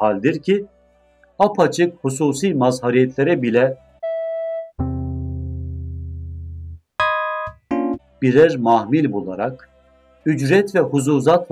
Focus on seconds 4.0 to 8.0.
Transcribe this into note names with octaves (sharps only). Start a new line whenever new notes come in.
E5
E2 C3 C4
D#5 B5 C6 D#6 G#6
A#3 C#4 D4 F4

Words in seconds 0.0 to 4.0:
haldir ki, apaçık hususi mazhariyetlere bile